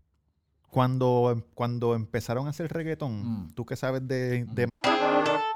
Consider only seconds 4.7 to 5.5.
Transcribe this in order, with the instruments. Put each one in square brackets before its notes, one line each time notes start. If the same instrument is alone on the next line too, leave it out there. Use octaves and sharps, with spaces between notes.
[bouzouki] C4 G#4 [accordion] D4 E4
[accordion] D#3 D4
[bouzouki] A4